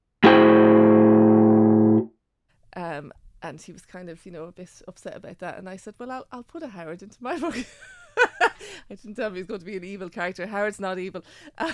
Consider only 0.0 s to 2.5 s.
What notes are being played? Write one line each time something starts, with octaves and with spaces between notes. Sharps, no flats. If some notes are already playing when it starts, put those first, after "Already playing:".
A2 E4 F#4 G#4 C5 G5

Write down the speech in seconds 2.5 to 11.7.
Um, and he was kind of, you know, a bit upset about that. And I said, "Well, I'll I'll put a Howard into my book." I didn't tell him he's going to be an evil character. Howard's not evil,